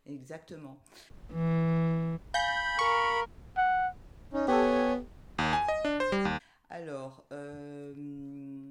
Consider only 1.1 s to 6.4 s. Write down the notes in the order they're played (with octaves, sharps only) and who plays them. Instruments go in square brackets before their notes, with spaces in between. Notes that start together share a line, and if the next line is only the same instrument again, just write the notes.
[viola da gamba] E3
[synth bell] F5 G#5 [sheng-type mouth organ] B5 [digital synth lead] G6
[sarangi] A#4 [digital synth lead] C#6
[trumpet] F#5
[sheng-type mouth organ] C#4 D#4
[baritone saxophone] B3 [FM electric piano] G4 A4 [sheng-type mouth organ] C#5 G#5
[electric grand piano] D#2
G#5
D#5
D4
C5
G3
D#2